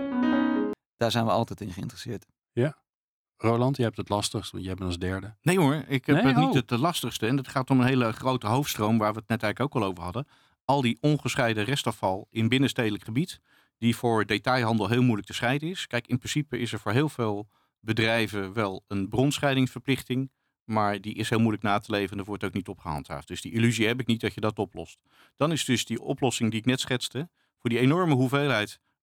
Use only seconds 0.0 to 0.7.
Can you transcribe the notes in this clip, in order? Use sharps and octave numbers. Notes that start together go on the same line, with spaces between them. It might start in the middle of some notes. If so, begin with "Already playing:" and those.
Already playing: C#4
B3
D#4
C#4
G#3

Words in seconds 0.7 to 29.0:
daar zijn we altijd in geïnteresseerd. Roland, je hebt het lastigst, want jij bent als derde. Nee hoor, ik heb Nee? het niet Oh. het lastigste. En het gaat om een hele grote hoofdstroom waar we het net eigenlijk ook al over hadden. Al die ongescheiden restafval in binnenstedelijk gebied, die voor detailhandel heel moeilijk te scheiden is. Kijk, in principe is er voor heel veel bedrijven wel een bronscheidingsverplichting. Maar die is heel moeilijk na te leven en er wordt ook niet op gehandhaafd. Dus die illusie heb ik niet dat je dat oplost. Dan is dus die oplossing die ik net schetste, voor die enorme hoeveelheid,